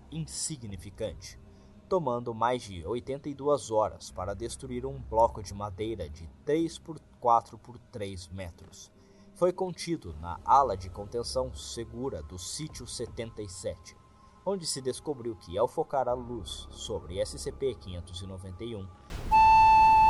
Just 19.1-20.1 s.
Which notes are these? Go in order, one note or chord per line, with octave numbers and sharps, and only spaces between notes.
A5